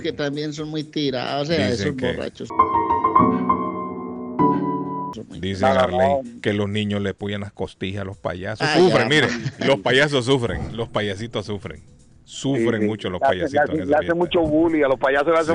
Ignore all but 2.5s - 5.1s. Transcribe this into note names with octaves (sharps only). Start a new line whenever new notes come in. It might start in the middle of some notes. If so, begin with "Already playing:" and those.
Already playing: A#5 B5 C#6
C6
A#5
A#5
C6
C6
B2 F#3 A3 C4 C#6
C6
D3 F#3 A3 C#4 B5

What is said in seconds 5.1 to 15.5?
son muy Dicen Arley, que los niños le puyan las costillas a los payasos. Ah, sufren, ya. mire, los payasos sufren, los payasitos sufren. Sufren Sí, sí. mucho los payasitos. Le, en hace- le mucho bullying, a los payasos le hacen